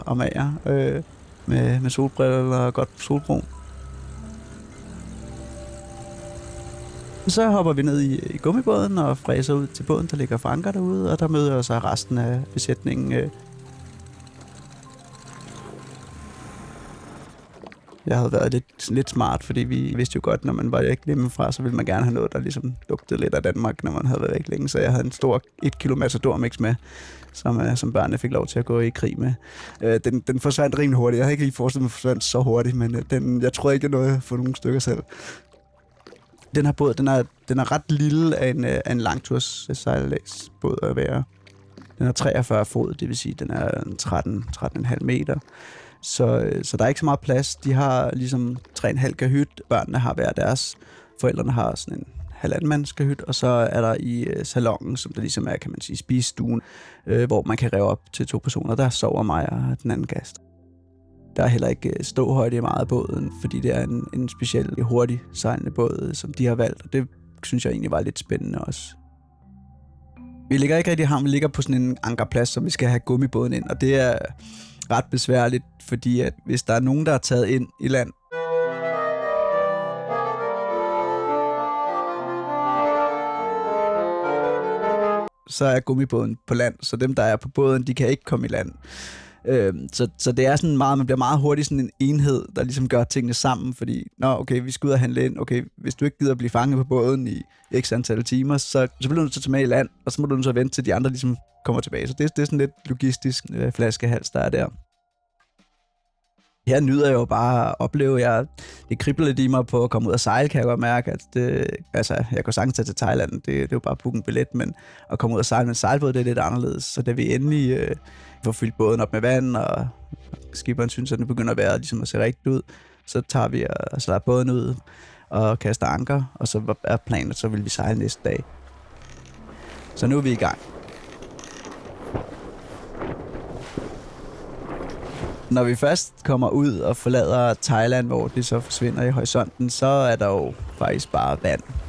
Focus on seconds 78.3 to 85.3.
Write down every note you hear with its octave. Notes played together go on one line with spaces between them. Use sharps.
E3 B4
B4
C3
E5
E5
A#3 D#5
G3 D#5
E3 D5
C3
A#3 G#4
A4
G3 A#4
A#4
F3 A4
C3
D4
A#3
F3 G4
F4
C3
F4
D4
G4
A#3
A4
A#4
D3 A4
F#2
G#3
F3
D3 A#4
B4
F#2
A4
G#3 A4
G#4
F3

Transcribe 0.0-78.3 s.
og mager, øh, med, med solbriller og godt solbrun. Så hopper vi ned i, i gummibåden og fræser ud til båden, der ligger franker derude, og der møder så resten af besætningen. Øh. jeg havde været lidt, lidt smart, fordi vi vidste jo godt, når man var væk hjemmefra, så ville man gerne have noget, der ligesom lugtede lidt af Danmark, når man havde været væk længe. Så jeg havde en stor 1 kilo Matador mix med, som, uh, som børnene fik lov til at gå i krig med. Uh, den, den forsvandt rimelig hurtigt. Jeg havde ikke lige forestillet mig, at den forsvandt så hurtigt, men uh, den, jeg tror ikke, jeg nåede at få nogle stykker selv. Den her båd, den er, den er ret lille af en, øh, af en langturs øh, sejladsbåd at være. Den er 43 fod, det vil sige, den er 13, 13,5 meter. Så, øh, så der er ikke så meget plads. De har ligesom 3,5 kahyt. Børnene har hver deres. Forældrene har sådan en halvanden kahyt, og så er der i øh, salongen, som der ligesom er, kan man sige, spisestuen, øh, hvor man kan ræve op til to personer. Der sover mig og den anden gæst. Der er heller ikke øh, ståhøjde i meget af båden, fordi det er en, en speciel hurtig sejlende båd, øh, som de har valgt, og det synes jeg egentlig var lidt spændende også. Vi ligger ikke rigtig i havn, vi ligger på sådan en ankerplads, som vi skal have gummibåden ind, og det er ret besværligt, fordi at hvis der er nogen, der er taget ind i land,